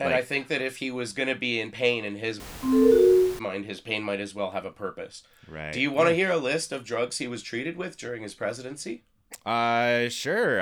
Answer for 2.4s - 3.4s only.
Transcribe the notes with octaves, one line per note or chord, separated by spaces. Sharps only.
C4
A4
A#4
F#4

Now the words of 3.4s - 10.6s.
mind, his pain might as well have a purpose. Right. Do you want to hear a list of drugs he was treated with during his presidency? Uh, sure.